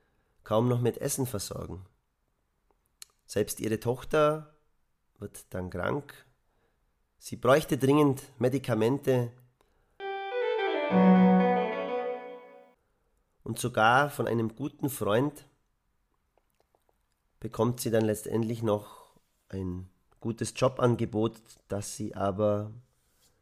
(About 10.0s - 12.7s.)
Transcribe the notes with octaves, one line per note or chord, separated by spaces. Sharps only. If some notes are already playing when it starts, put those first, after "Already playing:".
Already playing: G4
B4
A4
G4
E4
D4
F#3 B3
B3
B3
A3
C#4
B3